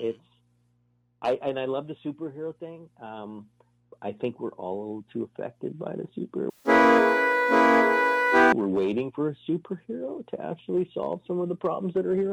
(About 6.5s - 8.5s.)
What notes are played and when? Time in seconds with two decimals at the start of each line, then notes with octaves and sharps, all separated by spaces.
6.67 A#3 C#4 E4 G#4 B4
7.50 A#3 C#4 E4 G#4
8.33 B3 E4 G4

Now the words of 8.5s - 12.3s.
We're waiting for a superhero to actually solve some of the problems that are here